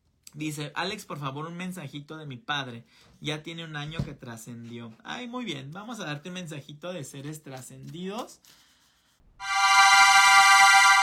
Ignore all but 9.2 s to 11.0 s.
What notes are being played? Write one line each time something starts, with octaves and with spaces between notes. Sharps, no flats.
G5 B5 D6 F6 B6 C7